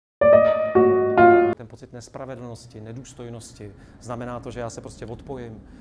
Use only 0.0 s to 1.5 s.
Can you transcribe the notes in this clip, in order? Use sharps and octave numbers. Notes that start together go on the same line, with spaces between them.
D5
D#5
F#4
F4